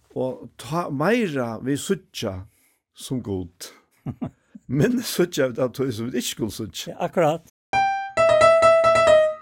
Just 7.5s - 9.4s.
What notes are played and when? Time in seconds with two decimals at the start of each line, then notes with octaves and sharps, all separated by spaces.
7.73 G5
8.17 E5
8.29 D#5
8.41 E5
8.62 E5
8.84 E5
8.95 E5
9.07 D#5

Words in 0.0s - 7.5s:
Og ta meira vi suttja som god. Men så jag att det som ikke skulle så. Ja, akkurat.